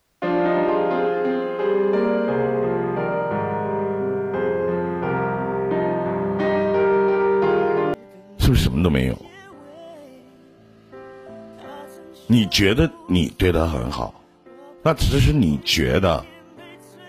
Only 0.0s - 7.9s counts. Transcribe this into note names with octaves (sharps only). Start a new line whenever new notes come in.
F3 D4 F4
D#4 G4
F3
F4 G#4
C4 F4 G#4
C4
G3 G#4 C5
A#3 A#4 D5
C2 G#4 C5
F3
D#3 A#4 D5
G#2
G3
C3
F2 G#4 C5
F3
C2 G4 A#4
C3
F3 D#4
G2
G2 D#4 G4
G2 G4 A#4
G3 G4 A#4
D#3 F4 G#4
D4 F4